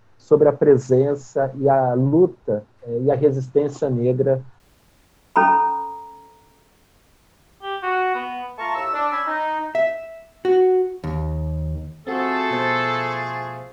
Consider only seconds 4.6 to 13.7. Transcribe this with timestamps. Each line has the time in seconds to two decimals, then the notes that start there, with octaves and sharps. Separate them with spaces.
5.36 C#4 A4 A#5 B5
7.62 G4
7.82 F#4
8.15 B3
8.58 A3 F4 A5 A#5 C#6
8.75 D#2 E4 E6
8.93 D4
9.11 C#4 G#5 B5 E6
9.27 D#4
9.75 E5
10.45 F#4
11.04 D#2
12.07 F3 A3 C4 F#4 G#4 A4
12.51 B2 C5 A6